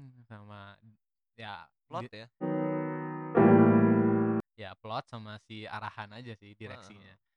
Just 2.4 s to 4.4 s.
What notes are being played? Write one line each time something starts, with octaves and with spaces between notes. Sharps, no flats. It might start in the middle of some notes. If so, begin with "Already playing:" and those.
Already playing: D#3 F#3 B3 D#4
A2 E3 G3 A#3